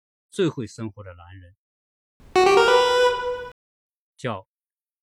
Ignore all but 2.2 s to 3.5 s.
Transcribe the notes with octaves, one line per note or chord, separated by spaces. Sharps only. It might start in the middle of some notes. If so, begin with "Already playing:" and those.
F#4
G4
A#4
B4